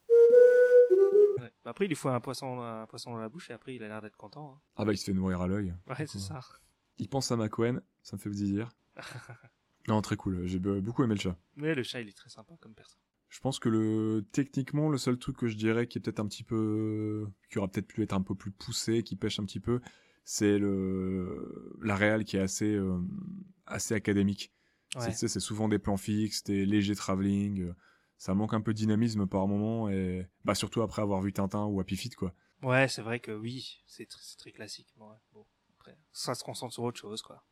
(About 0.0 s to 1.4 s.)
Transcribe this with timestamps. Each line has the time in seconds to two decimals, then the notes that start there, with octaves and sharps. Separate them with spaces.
0.10 A#4
0.31 B4
0.90 F#4
0.97 G4
1.14 G#4